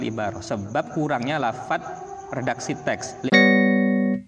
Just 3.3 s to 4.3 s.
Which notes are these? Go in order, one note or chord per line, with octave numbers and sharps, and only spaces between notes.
G3 B3 C#5 A#6 C#7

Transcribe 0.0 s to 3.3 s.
ibarah. Sebab kurangnya lafad redaksi teks li